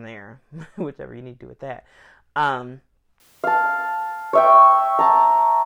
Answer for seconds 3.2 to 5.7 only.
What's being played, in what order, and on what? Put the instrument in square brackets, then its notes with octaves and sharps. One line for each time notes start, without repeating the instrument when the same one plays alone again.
[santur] F5 A5
C#5 E5 G5
A5 A#5